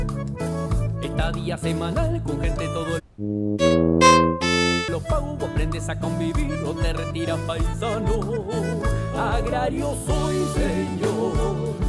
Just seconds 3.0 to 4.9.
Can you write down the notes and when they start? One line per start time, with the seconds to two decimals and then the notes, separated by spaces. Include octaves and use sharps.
3.19 G#2
3.59 E2 C#5
4.01 C5
4.41 F2 A4